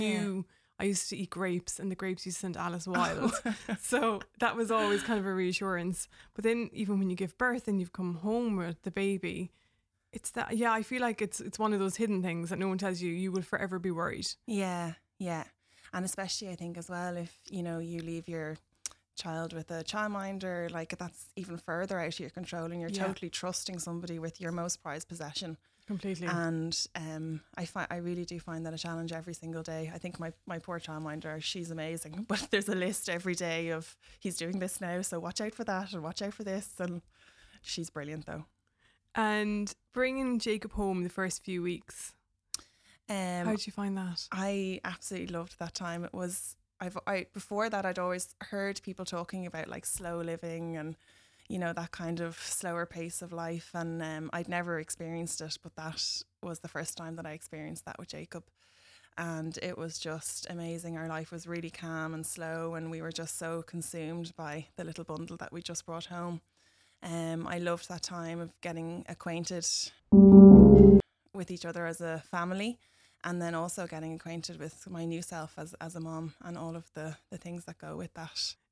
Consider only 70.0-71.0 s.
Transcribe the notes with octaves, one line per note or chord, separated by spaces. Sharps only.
G3
G3
C#2
G3